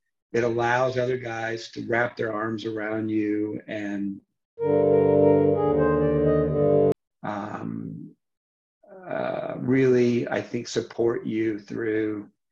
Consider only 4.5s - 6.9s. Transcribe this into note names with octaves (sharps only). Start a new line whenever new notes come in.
G2 D3 A#4
A#4
A#4
D#2 D3 G#4
C5
D5
D#5
G2 D3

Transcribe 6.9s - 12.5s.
um, uh, really, I think, support you through